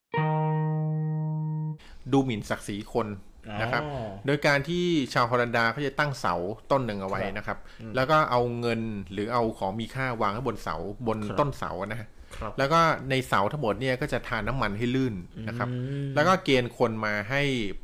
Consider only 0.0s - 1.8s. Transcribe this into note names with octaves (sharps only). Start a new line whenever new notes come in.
D#3 A#4